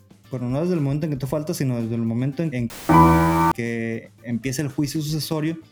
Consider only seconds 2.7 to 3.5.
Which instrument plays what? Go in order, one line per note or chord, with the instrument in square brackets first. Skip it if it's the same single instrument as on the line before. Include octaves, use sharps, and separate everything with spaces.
[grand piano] E2 B5